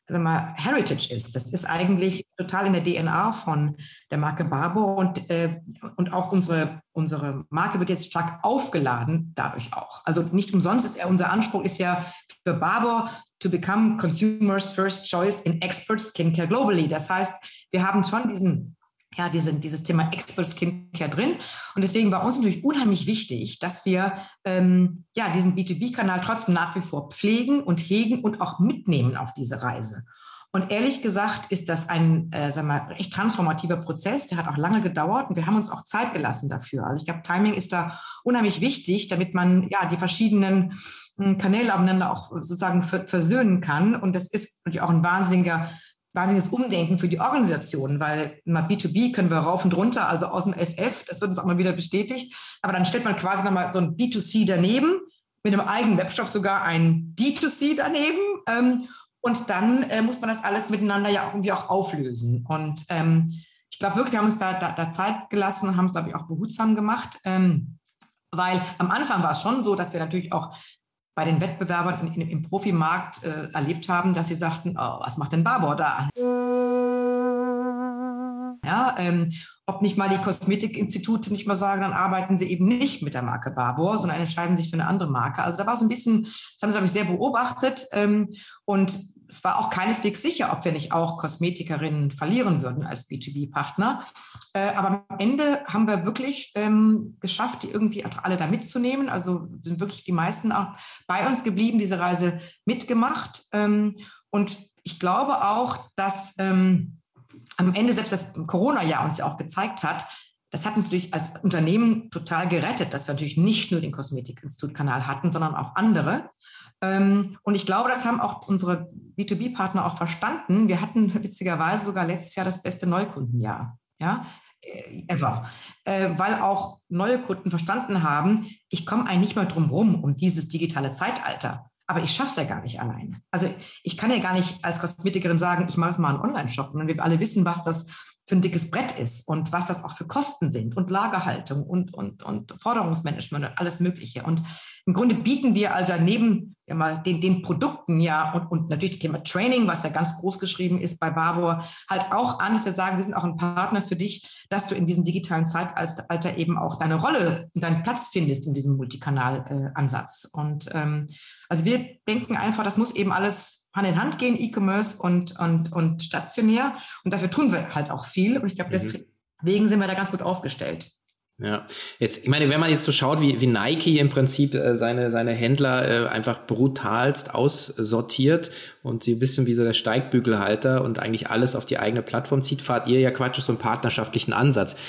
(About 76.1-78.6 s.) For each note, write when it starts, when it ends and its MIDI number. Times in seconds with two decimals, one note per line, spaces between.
76.17 78.49 59
76.17 77.70 71